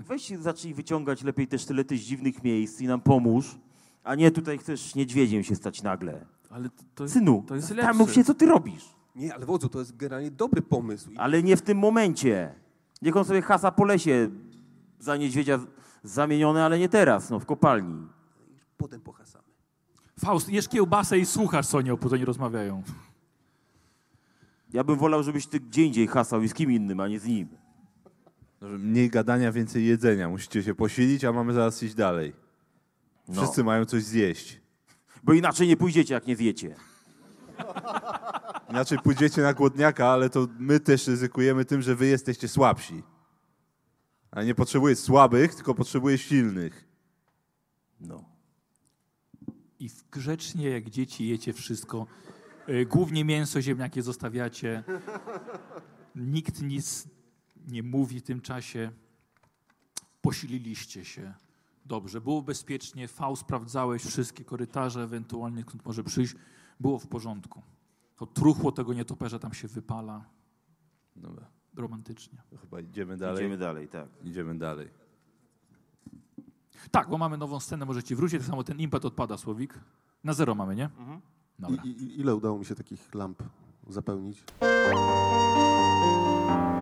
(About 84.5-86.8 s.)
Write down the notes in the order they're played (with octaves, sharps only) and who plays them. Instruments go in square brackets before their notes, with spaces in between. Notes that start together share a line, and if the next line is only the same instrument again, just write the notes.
[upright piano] A#3 [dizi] C5
[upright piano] G2
[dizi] C6
A#5
[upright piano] G2
A#3
D4
G2
F3
D4
F2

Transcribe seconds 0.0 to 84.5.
Weź zacznij wyciągać lepiej te sztylety z dziwnych miejsc i nam pomóż. A nie tutaj chcesz niedźwiedziem się stać nagle. Ale to, to, jest, Synu, to jest zastanów lepsze. się, co ty robisz. Nie, ale wodzu, to jest generalnie dobry pomysł. Ale nie w tym momencie. Niech on sobie hasa po lesie za niedźwiedzia zamienione, ale nie teraz, no w kopalni. Potem pohasamy. Faust, jesz kiełbasę i słuchasz, co oni o nie rozmawiają. Ja bym wolał, żebyś ty gdzie indziej hasał i z kim innym, a nie z nim. Że Mniej gadania, więcej jedzenia. Musicie się posilić, a mamy zaraz iść dalej. No. Wszyscy mają coś zjeść. Bo inaczej nie pójdziecie, jak nie zjecie. Inaczej pójdziecie na głodniaka, ale to my też ryzykujemy tym, że wy jesteście słabsi. A nie potrzebujesz słabych, tylko potrzebujesz silnych. No. I w- grzecznie, jak dzieci, jecie wszystko. Y, Głównie mięso, ziemniaki zostawiacie. Nikt nic nie mówi w tym czasie. Posililiście się. Dobrze, było bezpiecznie. V sprawdzałeś wszystkie korytarze, ewentualnie skąd może przyjść. Było w porządku. To truchło tego nietoperza tam się wypala. Dobra, Romantycznie. to chyba idziemy dalej. Idziemy dalej, tak. Idziemy dalej. Tak, bo mamy nową scenę, możecie wrócić. Tak samo ten impet odpada, Słowik. Na zero mamy, nie? Dobra. I, i, ile udało mi się takich lamp zapełnić?